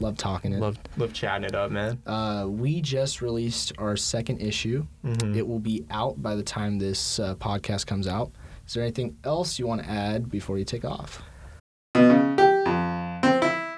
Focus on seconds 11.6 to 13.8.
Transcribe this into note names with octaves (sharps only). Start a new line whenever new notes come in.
B2
C#3
G4
F2
C4
E4